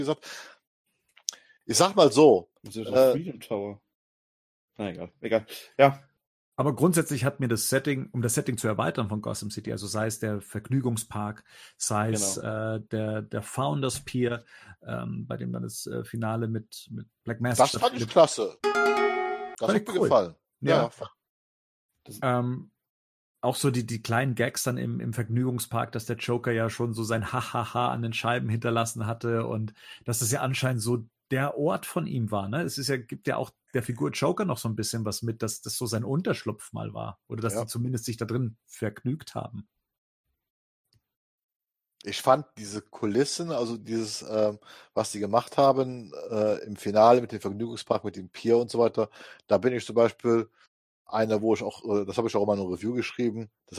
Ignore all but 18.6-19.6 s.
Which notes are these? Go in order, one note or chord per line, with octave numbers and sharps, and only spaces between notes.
G#4
F5
G#4
F#4